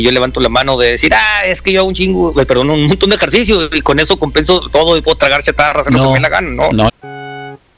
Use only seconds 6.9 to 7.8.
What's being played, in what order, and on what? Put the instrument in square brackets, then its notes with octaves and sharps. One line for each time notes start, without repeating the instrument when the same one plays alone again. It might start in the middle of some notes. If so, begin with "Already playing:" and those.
[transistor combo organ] C#3 G#4 [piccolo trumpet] F#5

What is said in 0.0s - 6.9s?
yo levanto la mano de decir, ah, es que yo hago un chingo, perdón, un montón de ejercicio y con eso compenso todo y puedo tragar chatarras, no, lo que me la gana. No, no,